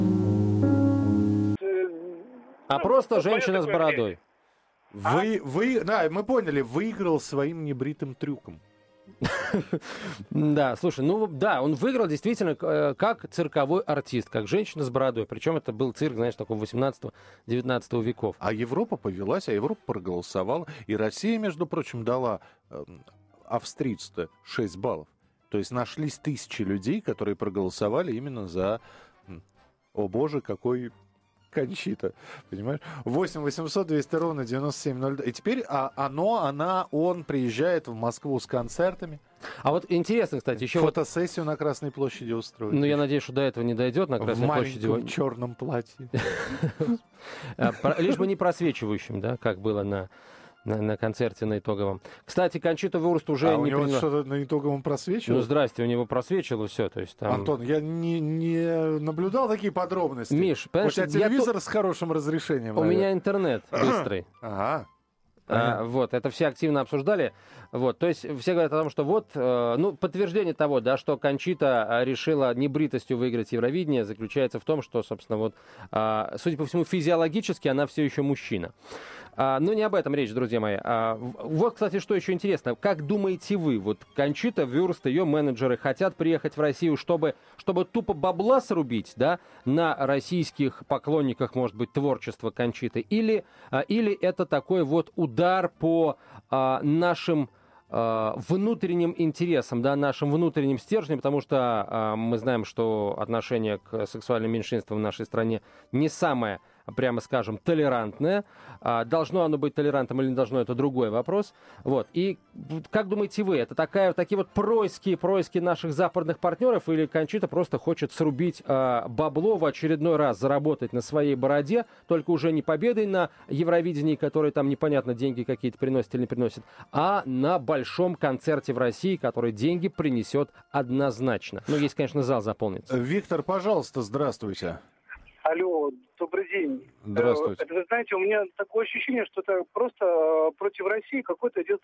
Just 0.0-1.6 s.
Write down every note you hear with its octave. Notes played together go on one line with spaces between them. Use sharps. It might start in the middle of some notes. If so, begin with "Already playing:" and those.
Already playing: G#2 F#3
G#2
C#4
G#2